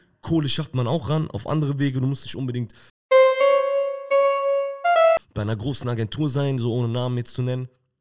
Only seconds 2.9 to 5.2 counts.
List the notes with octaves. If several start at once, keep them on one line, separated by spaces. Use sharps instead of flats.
C5
C#5
C#5
F5
E5